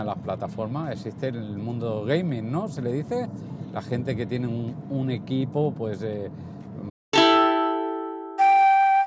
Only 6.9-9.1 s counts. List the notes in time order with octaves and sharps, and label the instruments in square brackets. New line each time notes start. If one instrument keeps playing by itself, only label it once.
[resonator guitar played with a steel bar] E4 G4 A4
[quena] G5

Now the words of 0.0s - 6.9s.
de las plataformas, existe el mundo gaming, ¿no? Se le dice la gente que tiene un, equipo, pues eh,